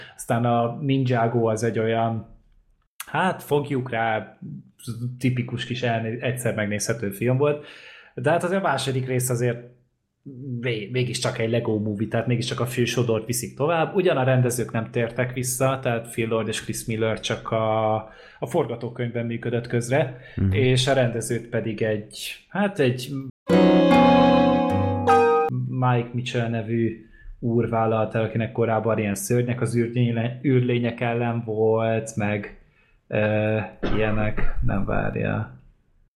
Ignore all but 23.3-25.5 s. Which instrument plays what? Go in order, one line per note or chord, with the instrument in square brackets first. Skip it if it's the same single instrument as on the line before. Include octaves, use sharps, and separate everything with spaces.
[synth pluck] F3 D#4 [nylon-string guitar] F#3 B4 [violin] C#4 C5
[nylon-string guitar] E2 C3 [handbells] B3 G#5
[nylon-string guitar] G2
[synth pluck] A#4 G5 D#6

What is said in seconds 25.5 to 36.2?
Mike Mitchell nevű úr vállalt el, akinek korábban ilyen szörnyek az űrlénye, űrlények ellen volt, meg e, ilyenek, nem várja.